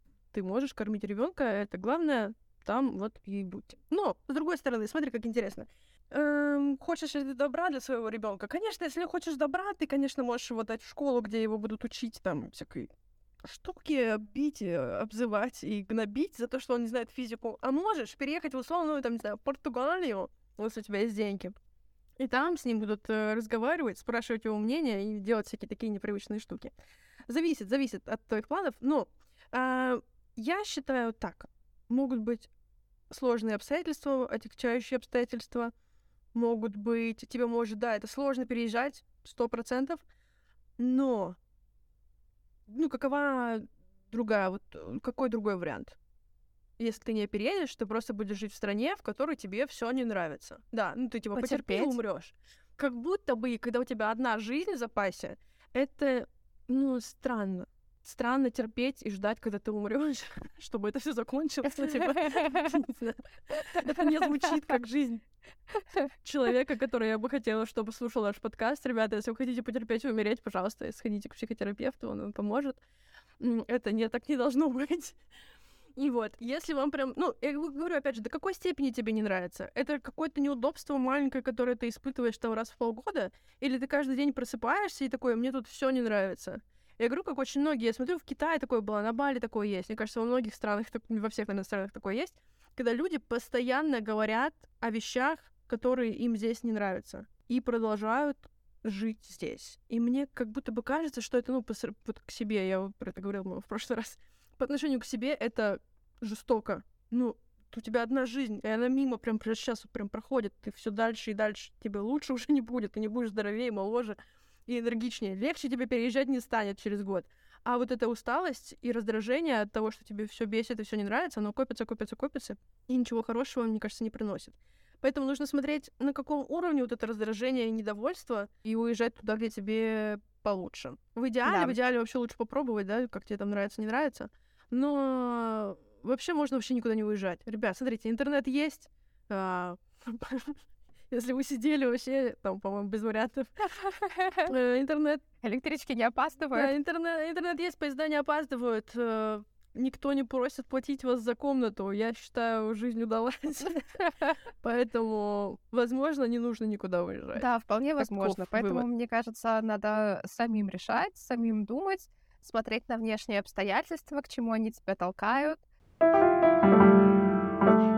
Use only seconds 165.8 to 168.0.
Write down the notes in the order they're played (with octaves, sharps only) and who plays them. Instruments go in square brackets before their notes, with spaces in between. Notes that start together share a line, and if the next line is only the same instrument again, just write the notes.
[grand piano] E4
G4
F4
E4
G3
A3
G3
G3
A3